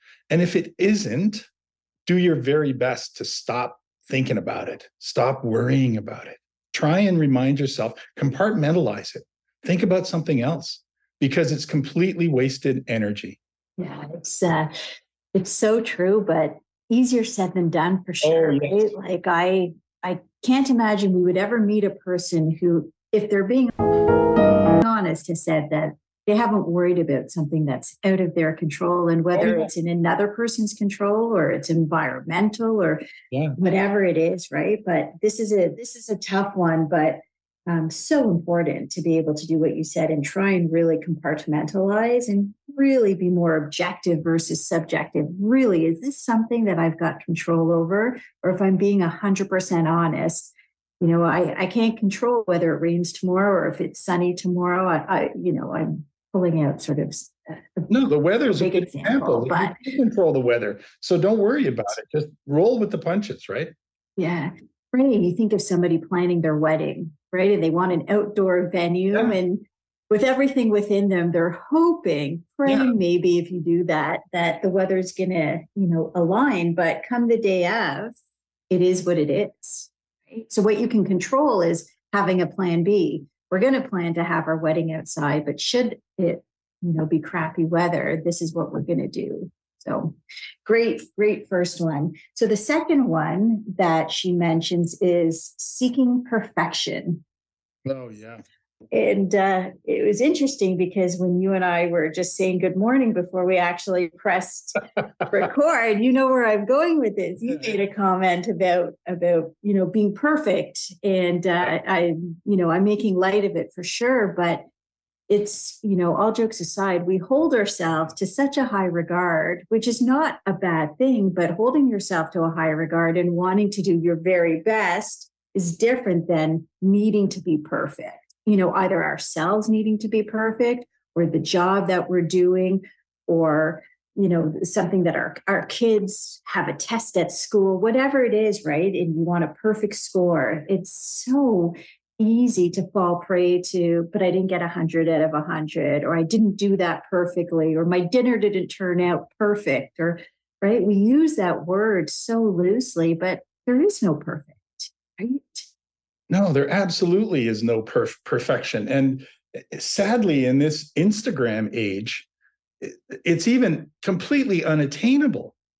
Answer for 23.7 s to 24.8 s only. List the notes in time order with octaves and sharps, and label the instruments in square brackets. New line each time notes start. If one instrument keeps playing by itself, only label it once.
[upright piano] A1 G#4
A1 A#4
G2 D#5
E3